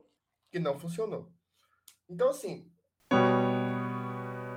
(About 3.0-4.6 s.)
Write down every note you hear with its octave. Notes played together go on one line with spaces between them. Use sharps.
B2 G3 B3 C#5